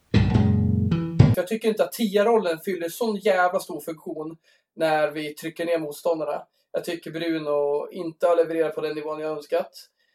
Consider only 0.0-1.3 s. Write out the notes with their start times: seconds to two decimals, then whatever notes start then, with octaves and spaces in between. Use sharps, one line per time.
0.14 B1 G2 A#2 D3
0.34 F#2 A#2 C#3 G#3
0.91 E3
1.19 G#2 B2 D#3 A#3